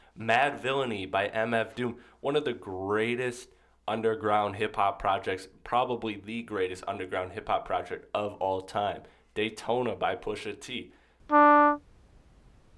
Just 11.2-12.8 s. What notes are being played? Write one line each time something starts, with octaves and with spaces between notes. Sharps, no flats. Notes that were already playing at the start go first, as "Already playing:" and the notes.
D4